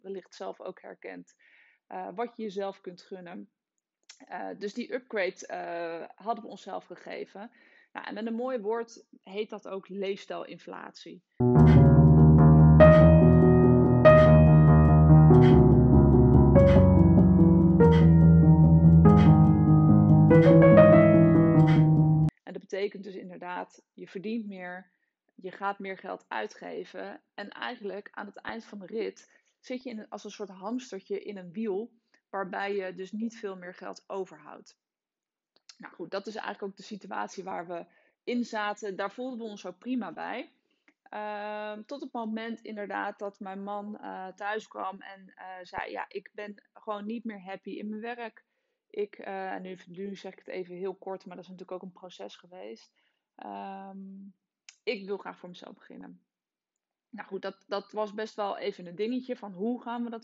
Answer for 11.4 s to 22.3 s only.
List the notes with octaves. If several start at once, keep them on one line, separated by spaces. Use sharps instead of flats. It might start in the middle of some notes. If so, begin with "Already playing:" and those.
Already playing: B2
D#2
C#3
D#2
D#2
D#2
D#2
E2 D#5
E2
B2
B2
B2
B2
D#2 D#5
D#2
D#2
D#2
D#2
D#3
B2
C#2
B2
C#2
B2
C#2
F#2 C#5
F#2
E3
F#2
E3
E3
E2 A#4
E2
E2
D#3
E2
E2
G#2 G#4
D#3
D#3
D#3
G#2
D#3
E3 B4
C#5
E3
C#5
G#2
D#5
E3 E5
E3
E3
D#3
D#3
D#3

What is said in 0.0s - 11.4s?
wellicht zelf ook herkent. Wat je jezelf kunt gunnen. Uh, dus die upgrade uh, hadden we onszelf gegeven. Nou, en met een mooi woord heet dat ook leefstijlinflatie.